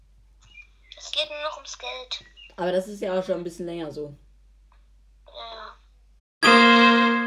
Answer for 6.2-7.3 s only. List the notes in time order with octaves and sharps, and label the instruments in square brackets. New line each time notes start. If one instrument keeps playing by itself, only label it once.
[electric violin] A#3 C5 [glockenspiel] D#6 G#6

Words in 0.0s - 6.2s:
Es geht nur noch ums Geld. Aber das ist ja auch schon ein bisschen länger so. Ja.